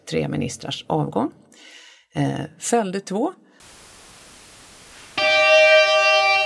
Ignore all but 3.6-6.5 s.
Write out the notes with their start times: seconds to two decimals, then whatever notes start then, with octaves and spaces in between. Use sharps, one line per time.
5.18 G4 D#5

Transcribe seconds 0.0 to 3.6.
tre ministrars avgång. Eh, fällde två